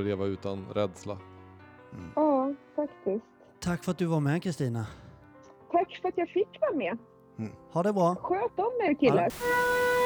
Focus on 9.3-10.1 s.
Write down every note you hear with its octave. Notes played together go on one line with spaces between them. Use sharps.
B4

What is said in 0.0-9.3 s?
leva utan rädsla. Ja, faktiskt. Tack för att du var med Kristina. Tack för att jag fick vara med. Ha det bra. Sköt om er Ja, killar.